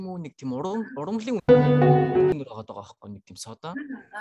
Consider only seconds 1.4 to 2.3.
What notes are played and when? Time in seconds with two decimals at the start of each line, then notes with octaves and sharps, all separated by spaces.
1.48 D3 B3
1.82 F#4
2.15 F#3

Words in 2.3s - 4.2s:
үнэр байгаа даа байхгүй нэг тийм содоо.